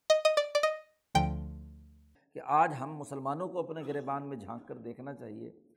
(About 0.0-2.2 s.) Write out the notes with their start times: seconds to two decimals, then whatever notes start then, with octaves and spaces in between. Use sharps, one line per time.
0.10 D#5
0.25 D#5
0.37 D5
0.55 D5
0.63 D#5
1.15 D2 D3 F3 G5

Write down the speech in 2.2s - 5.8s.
کہ آج ہم مسلمانوں کو اپنے گربان میں جھانک کر دیکھنا چاہیے